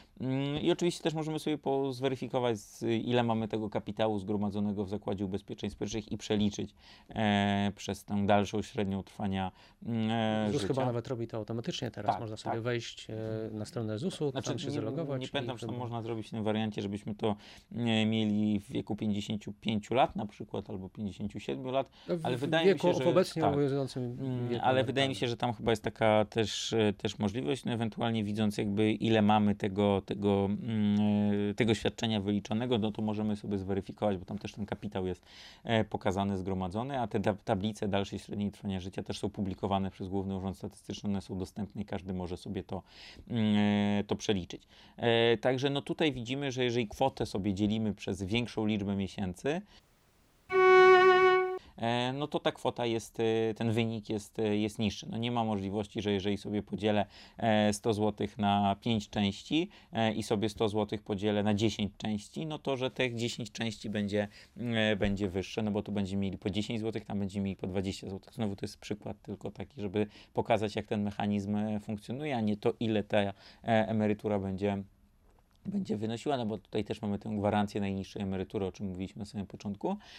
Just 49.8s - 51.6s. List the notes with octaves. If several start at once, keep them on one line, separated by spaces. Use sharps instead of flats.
F#4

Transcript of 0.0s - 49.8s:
Mm, I oczywiście też możemy sobie zweryfikować, ile mamy tego kapitału zgromadzonego w Zakładzie Ubezpieczeń Społecznych i przeliczyć e, przez tę dalszą średnią trwania mm, e, ZUS życia. chyba nawet robi to automatycznie teraz. Tak, Można sobie tak. wejść na stronę ZUS-u, Znaczy, tam się nie, zalogować. nie pamiętam, czy to wtedy- można zrobić w tym wariancie, żebyśmy to e, mieli w wieku 55 lat na przykład, albo 57 lat, w ale wydaje mi wieku, się, że- w obecnie tak. obowiązującym Mm, wieku Ale wydaje mi się, że tam chyba jest taka też, e, też możliwość, no ewentualnie widząc jakby ile mamy tego, tego, mm, e, tego świadczenia wyliczonego, no to możemy sobie zweryfikować, bo tam też ten kapitał jest pokazany, zgromadzony, a te ta- tablice dalszej średniej trwania życia też są publikowane przez Główny Urząd Statystyczny, one są dostępne i każdy może sobie to, mm, to przeliczyć. Także no tutaj widzimy, że jeżeli kwotę sobie dzielimy przez większą liczbę miesięcy,